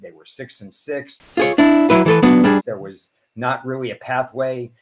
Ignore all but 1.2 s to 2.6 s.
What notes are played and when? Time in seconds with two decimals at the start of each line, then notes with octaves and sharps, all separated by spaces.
1.37 F4 G#4 C#5
1.58 D4 E4
1.90 F#3 E4 B4
2.06 E3 A4 B4
2.23 F#3 B3 D4
2.44 G3 D4 G#4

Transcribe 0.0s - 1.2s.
They were six and six.